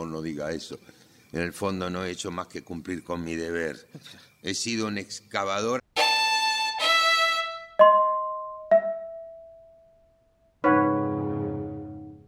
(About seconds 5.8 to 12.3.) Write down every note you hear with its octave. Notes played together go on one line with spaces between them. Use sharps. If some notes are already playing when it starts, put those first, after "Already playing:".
A5
E5
D#5 C6
E5
F2 G#2 C#3 D#4 B4 C#5 F#5